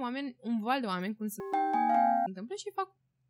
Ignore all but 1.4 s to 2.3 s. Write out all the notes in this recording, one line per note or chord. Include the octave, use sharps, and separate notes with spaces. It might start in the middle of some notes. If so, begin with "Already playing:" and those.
Already playing: G4
D#4 G5
A#3 G#5
F5
C4 G5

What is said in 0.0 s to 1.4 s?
oameni, un val de oameni, cum se